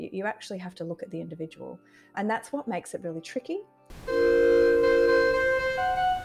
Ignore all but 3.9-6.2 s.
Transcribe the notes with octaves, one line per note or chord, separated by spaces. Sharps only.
D4 F4 A#4 C5
C5
C5
C5
C5
F#5
F#5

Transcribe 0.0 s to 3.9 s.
You, you actually have to look at the individual. And that's what makes it really tricky